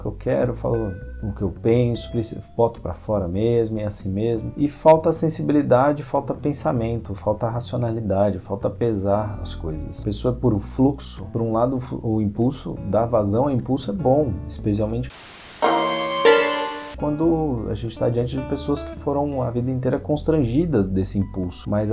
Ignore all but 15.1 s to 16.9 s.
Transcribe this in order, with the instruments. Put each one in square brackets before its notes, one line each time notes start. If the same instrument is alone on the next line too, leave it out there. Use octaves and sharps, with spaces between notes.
[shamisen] E3 A#3 D#4 [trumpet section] G4 C#5 C6
[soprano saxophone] D4 [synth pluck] A#4 A5 B5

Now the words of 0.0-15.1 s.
que eu quero, eu falo o que eu penso, boto para fora mesmo, é assim mesmo. E falta sensibilidade, falta pensamento, falta racionalidade, falta pesar as coisas. A pessoa é por fluxo, por um lado o impulso, dar vazão ao impulso é bom, especialmente